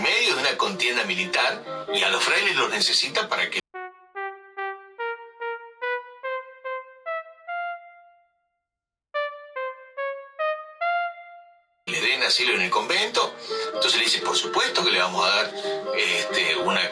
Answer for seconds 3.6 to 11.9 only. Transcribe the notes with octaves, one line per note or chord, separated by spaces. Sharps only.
F#4
G4
G4
A#4
A#4
B4
C5
C5
E5
F5
D5
C5
C#5
D#5
F5